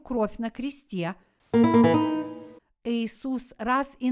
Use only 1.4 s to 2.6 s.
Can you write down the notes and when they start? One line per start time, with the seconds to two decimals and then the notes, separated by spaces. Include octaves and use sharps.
1.54 A#3
1.64 E4
1.74 A#3
1.84 E3
1.94 D#4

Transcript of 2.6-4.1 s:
Иисус раз и